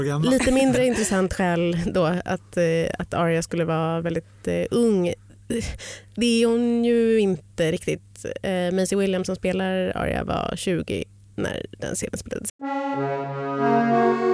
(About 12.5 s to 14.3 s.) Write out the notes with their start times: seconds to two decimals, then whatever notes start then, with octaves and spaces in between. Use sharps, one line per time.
12.62 C#4
12.94 C#3
13.27 C#3
13.59 A#3
13.91 F#4